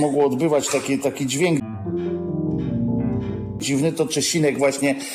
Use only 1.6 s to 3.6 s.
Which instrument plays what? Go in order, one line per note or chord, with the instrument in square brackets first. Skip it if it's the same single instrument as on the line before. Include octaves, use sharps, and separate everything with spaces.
[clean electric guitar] A2
G2
[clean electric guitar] F2 [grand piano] F4
[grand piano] G3
D#3
C2
A#2
C2
[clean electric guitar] A2
[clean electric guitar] G2 [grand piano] G4
[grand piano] A3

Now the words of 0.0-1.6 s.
mogło odbywać, taki, taki dźwięk